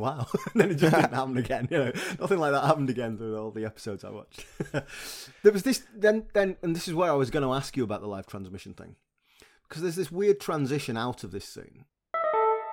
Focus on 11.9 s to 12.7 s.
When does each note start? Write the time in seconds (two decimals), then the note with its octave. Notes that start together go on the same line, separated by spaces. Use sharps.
12.14 E5
12.24 D#5
12.34 A4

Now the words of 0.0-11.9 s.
Wow. and then it just didn't happen again. You know, nothing like that happened again through all the episodes I watched. there was this then then, and this is where I was going to ask you about the live transmission thing, because there's this weird transition out of this scene.